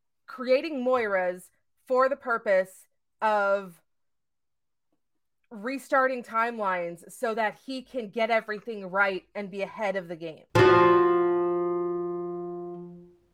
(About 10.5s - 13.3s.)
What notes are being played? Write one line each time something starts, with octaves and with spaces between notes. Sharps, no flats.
F3 F#4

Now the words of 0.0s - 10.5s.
creating Moiras for the purpose of restarting timelines so that he can get everything right and be ahead of the game.